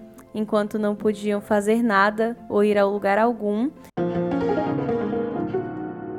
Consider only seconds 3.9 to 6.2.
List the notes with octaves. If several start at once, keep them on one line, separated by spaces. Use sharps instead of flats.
B1 A#2 F3
F3
C#4
A#4
G#4
D#4
D#2 C#3 C#4
B3
A#3
G#3
A#3
A#1 G#2 D#3 F4
F#4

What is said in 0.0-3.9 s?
enquanto não podiam fazer nada ou ir a lugar algum,